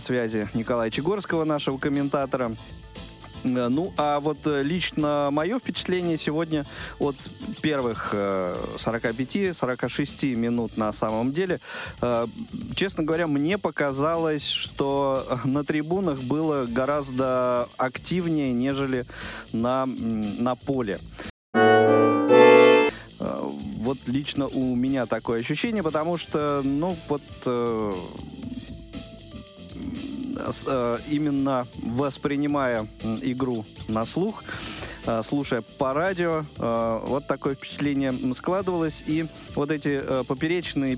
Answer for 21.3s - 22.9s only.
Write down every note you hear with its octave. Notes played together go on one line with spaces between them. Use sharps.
A2 A#3 F#4 A#4
D4 G4 A#4 C5
B2 A3 A#3 A4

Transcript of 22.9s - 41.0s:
Вот лично у меня такое ощущение, потому что, ну, вот именно воспринимая игру на слух, слушая по радио. Э, вот такое впечатление складывалось. И вот эти э, поперечные